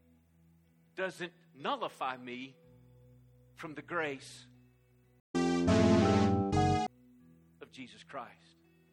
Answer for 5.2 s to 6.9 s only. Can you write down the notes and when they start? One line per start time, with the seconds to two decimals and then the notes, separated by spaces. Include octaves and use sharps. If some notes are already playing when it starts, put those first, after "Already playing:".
5.35 F2 G4
5.67 F#2 A2 G#3 A3 F4 E5
6.02 G2 G5 E6
6.52 F#1 D#3 A3 G#4 F#5